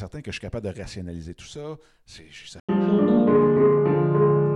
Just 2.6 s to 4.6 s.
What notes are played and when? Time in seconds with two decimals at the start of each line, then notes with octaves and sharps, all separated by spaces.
2.69 F3 G3
2.88 G#3
2.98 D4
3.08 A#3
3.27 D3 G#3
3.57 C3 G#3
3.85 D3 F3
4.15 G#3